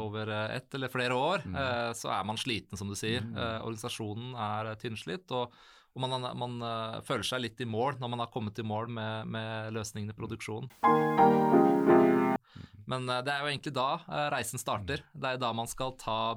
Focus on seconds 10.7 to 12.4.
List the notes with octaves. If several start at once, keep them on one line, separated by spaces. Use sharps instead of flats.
D#3 A#3 G#5 C6
D#3 G3 A#3 G5 A#5
C#3 F3 G#3
C3 F3 G#3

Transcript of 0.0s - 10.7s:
over ett eller flere år, mm. så er man sliten, som du sier. Mm. organisasjonen er tynnslitt. og og man, man uh, føler seg litt i mål når man har kommet i mål med, med løsningene i produksjonen.